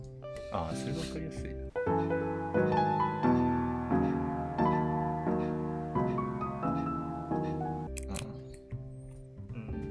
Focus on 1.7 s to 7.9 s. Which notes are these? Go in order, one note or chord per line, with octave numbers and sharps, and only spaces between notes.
B4
F#2 E3 A4
B4
A4
G#2 D#3 F#3 B4
A5
G#5
B5
E2 B2 F#3 A5
D#2 C#3 F#3
D#2 D#3 F#3 A5
B5
A5
D#2 D#3 F#3
C#2 B2 F#3 B5
C#6
D#6
D#2 C#3 E3 E6
E6
E2 D#3 F#3 G#5
F#5
G#5